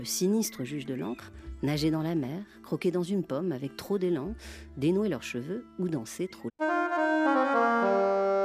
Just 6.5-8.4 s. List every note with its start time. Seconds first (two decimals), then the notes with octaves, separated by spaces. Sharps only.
6.60 D#4
6.68 F4
6.90 F4
6.96 D#4
7.25 C#4
7.34 C4
7.42 C#4
7.53 A#3
7.81 G3